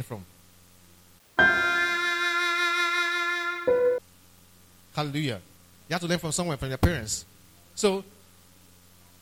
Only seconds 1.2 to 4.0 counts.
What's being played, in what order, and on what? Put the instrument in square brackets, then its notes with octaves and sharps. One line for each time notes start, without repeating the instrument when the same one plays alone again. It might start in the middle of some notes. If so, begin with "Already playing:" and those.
[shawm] F4 [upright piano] G6
[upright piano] B4